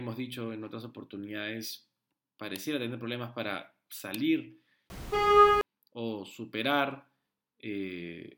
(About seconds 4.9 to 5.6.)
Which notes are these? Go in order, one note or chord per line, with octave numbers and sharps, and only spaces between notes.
G#4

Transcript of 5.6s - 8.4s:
o superar eh,